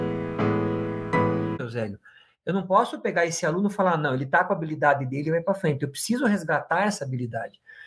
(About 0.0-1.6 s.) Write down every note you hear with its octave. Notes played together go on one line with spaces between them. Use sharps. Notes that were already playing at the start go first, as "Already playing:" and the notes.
Already playing: A2 E3 G#3 B3
A2 E3 G#3 B3
A2 E3 G#3 B3 B5 B6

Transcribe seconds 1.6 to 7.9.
Eusélio. Eu não posso pegar esse aluno e falar, não, ele está com a habilidade dele e vai para frente. Eu preciso resgatar essa habilidade.